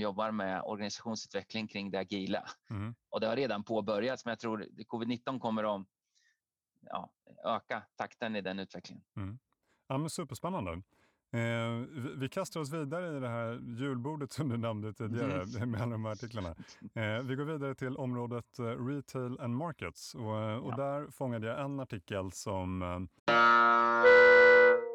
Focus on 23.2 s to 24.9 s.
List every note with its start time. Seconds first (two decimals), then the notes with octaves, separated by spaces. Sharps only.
23.28 A#2
24.03 B4